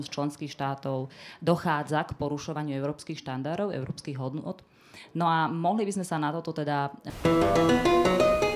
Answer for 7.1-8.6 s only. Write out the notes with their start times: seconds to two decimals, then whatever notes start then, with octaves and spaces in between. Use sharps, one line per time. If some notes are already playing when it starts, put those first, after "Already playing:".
7.25 E3
7.41 G2
7.55 E3
7.69 B3
7.85 F4
8.05 F#3
8.20 D#5
8.42 G#4